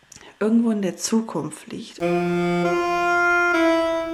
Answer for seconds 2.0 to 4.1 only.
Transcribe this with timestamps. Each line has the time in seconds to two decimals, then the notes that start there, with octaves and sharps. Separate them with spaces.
2.01 F3
2.65 F4
3.53 E4